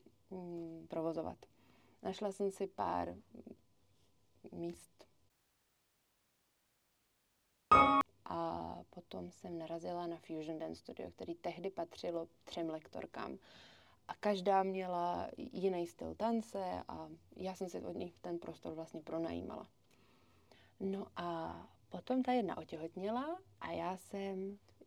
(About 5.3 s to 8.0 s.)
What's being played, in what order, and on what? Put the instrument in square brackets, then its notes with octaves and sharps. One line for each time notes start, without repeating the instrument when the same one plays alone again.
[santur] C#4 D#5 C#6 [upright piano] D#6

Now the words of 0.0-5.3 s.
mm, provozovat. Našla jsem si pár míst